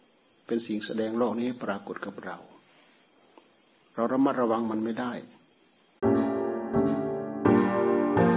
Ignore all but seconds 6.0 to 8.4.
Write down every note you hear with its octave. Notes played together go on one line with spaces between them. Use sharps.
A#2 A3 C#4 G4
D3 A3 C#4 G4
A#2 G3 D4 G4
A#2 F3 A#3